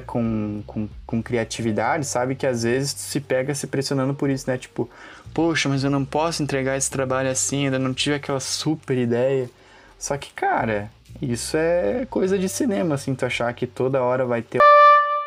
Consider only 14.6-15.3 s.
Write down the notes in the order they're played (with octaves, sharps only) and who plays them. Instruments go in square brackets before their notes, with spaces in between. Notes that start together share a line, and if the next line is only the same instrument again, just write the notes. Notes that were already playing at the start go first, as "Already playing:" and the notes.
Already playing: [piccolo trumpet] D5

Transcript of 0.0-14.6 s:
com, com, com, criatividade sabe que às vezes se pega se pressionando por isso, né? Tipo, poxa, mas eu não posso entregar esse trabalho assim, ainda não tive aquela super ideia. Só que, cara, isso é coisa de cinema, assim, tu achar que toda hora vai ter